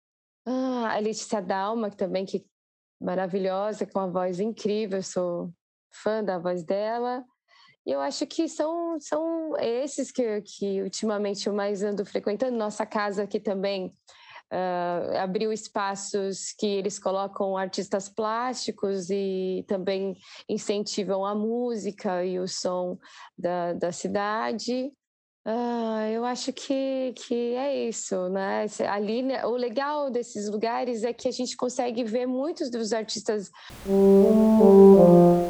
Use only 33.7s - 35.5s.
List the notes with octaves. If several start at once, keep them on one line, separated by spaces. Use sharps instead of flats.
G3
A3
G3
F3